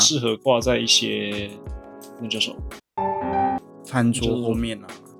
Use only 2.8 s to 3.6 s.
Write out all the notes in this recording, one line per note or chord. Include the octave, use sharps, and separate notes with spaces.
G3 A5
F2
G5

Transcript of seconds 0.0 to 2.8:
适合挂在一些那叫什么？